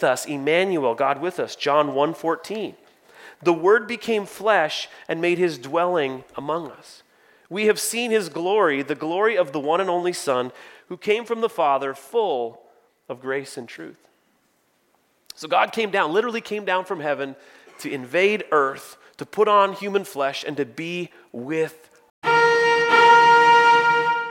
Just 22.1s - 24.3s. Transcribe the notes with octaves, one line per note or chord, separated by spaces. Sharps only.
A#4
A#4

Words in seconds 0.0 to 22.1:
us, Emmanuel, God with us, John 1:14. The word became flesh and made his dwelling among us. We have seen his glory, the glory of the one and only Son, who came from the Father, full of grace and truth. So God came down, literally came down from heaven to invade earth, to put on human flesh, and to be with